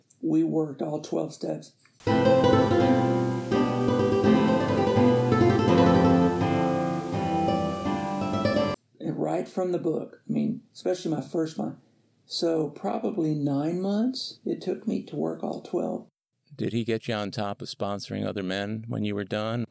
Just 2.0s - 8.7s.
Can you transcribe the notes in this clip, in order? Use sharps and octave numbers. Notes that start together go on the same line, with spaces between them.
C3 F3 A3 C4 E4 B4
C5
B4
A4
G4
F4
B2 G3 C4
B2 B3 D4 G4
B4
G4
G4
D3 F3 A3 C4 E4 G4
B4
C5
D5
B4
G4
B4
B2 B3 D4 F4
A4
F4
G4
A4
F2 D3 F3 C4 B4
B4
A4
G4
A4
D3 F3 C4 E4
F2 E3 G3
D5
D3 G3 D4 F4
E5
E5
D5
D3 G3 D5